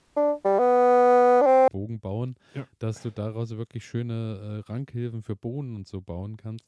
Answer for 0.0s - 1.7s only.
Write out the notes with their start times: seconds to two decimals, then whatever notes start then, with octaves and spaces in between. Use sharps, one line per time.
0.17 D4
0.45 G3
0.59 B3
1.41 D4
1.46 C4